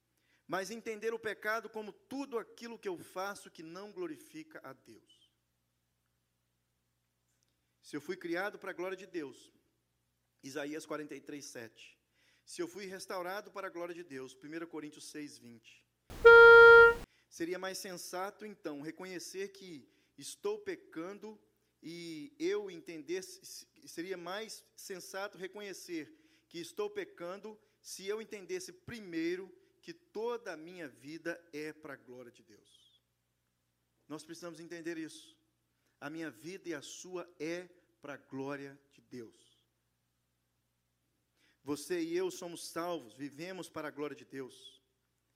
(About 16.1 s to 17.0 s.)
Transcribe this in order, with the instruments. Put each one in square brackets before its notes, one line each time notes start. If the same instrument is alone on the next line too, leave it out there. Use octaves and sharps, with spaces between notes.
[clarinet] A#4